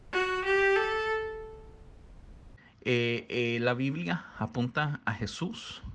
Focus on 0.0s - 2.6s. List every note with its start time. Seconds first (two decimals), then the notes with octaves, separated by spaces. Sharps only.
0.13 F#4
0.45 G4
0.76 A4